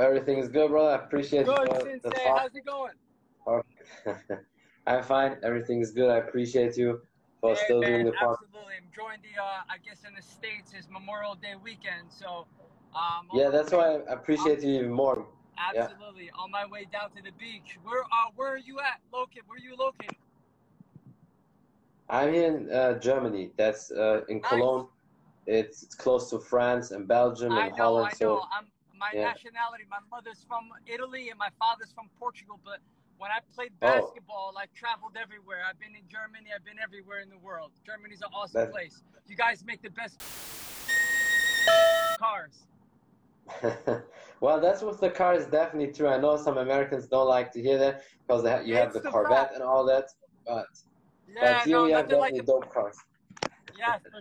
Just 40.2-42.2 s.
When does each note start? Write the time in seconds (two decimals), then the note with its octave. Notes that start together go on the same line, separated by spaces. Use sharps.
40.89 A#6
41.67 E5 E6